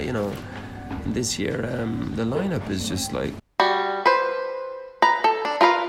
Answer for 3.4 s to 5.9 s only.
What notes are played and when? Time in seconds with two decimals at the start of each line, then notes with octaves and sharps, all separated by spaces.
3.60 G3 F#4
4.06 B4 C5
5.02 B4 A#5
5.24 A4
5.45 D4
5.61 F4 A#4 B4 F5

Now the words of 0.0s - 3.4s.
You know, this year um, the lineup is just like